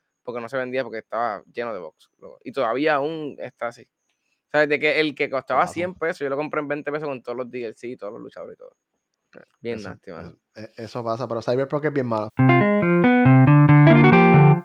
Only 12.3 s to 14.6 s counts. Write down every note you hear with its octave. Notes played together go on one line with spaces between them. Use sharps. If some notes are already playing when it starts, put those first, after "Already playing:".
C3
F4
G#3
F3
B3
C3
D3
D3
E4
A#3 F4
F#4
F3 G4
D3